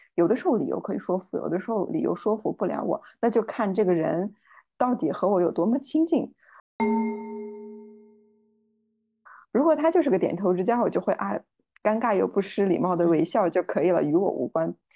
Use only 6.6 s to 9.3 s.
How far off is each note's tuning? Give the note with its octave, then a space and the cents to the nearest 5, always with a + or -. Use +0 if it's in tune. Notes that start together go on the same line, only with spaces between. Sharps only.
A3 +30 G#4 +0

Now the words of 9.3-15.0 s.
如果他就是个点头之交，我就会啊。尴尬又不失礼貌的微笑就可以了，与我无关。